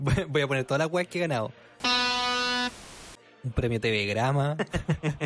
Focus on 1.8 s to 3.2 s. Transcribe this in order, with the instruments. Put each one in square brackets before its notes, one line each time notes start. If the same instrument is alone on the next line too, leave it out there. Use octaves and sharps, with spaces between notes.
[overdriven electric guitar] B3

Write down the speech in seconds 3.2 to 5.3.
Un premio TV Grama.